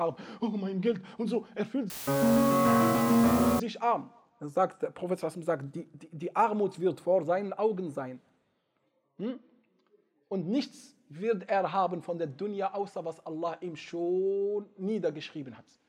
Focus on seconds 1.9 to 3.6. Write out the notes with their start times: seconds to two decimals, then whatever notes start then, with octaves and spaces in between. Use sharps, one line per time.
2.07 C#3
2.22 A#3
2.36 C#4
2.51 F#3
2.65 A#2
2.80 E4
2.95 A#2
3.09 A#3
3.23 E2
3.38 F#3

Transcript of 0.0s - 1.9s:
arm. Oh mein Geld und so, er fühlt